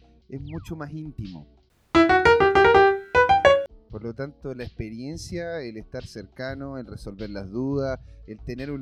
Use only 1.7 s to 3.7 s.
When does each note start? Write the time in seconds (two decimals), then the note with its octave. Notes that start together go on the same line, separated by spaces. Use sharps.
1.95 E4
2.09 F#4
2.25 A#4
2.40 G4
2.55 G4
2.64 A#4
2.74 G4
3.15 B4
3.29 G5
3.45 C#5